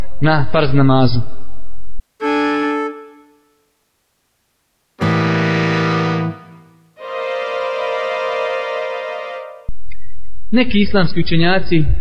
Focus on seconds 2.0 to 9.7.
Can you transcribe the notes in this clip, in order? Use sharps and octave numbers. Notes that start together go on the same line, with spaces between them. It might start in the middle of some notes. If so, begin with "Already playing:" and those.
D4 A4 G#5
A2 E3 G3 A#3 B3
A#4 C5 D5 D#5 F5 B5